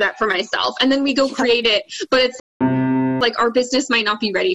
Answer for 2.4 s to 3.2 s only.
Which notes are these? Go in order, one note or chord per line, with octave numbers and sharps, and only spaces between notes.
C3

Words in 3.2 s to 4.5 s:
like our business might not be ready